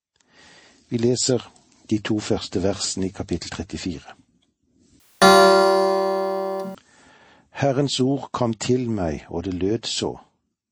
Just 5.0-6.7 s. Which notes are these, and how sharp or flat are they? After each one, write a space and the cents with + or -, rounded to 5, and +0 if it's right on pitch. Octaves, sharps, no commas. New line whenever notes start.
G3 -30 F4 -10